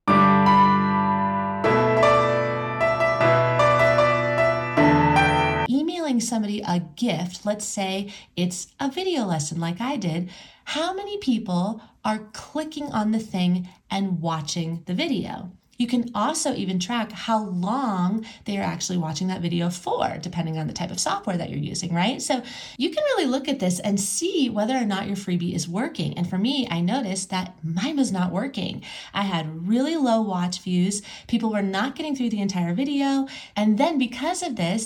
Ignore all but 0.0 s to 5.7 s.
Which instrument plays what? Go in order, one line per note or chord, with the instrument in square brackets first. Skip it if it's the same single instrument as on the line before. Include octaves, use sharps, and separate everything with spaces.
[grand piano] G2 D3 G3 D4 D6
B5
B2 A3 E4 E5
E5
D5
E5
E5
B2 B3 E4 E5
D5
E5
D5
E5
E2 D3 A3 D4 E5
G5